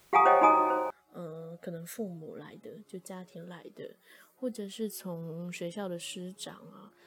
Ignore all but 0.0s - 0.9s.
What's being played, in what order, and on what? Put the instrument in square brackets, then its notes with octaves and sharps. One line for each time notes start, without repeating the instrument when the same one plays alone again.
[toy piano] G4 F5 F#5 G#5 A#5 D#6
C5 C#5 D#5 F#5 G5
D#4 F#4 D#5 G#5 A#5 D#6
C5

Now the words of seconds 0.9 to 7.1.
嗯，可能父母来的，就家庭来的，或者是从学校的师长啊，